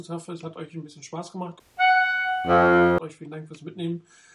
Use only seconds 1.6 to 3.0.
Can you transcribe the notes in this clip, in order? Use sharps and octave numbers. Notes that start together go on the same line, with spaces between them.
F#5
F2